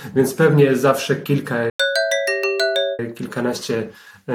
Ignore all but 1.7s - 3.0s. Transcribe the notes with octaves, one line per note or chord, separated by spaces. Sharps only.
C#5 F#6
E5 G6
C#5 B6
G4 A#6
G4
E5 F#6
C#5